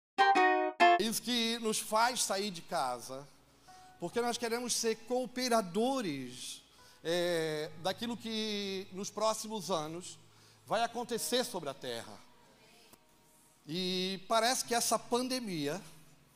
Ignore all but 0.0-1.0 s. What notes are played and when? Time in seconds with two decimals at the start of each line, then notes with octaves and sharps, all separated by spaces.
0.18 G4 A#4 G5 C6
0.35 D#4 F#4 D#5
0.80 F4 A4 C#5 A5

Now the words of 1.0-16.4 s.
isso que nos faz sair de casa. Porque nós queremos ser cooperadores é, daquilo que nos próximos anos vai acontecer sobre a terra. E parece que essa pandemia,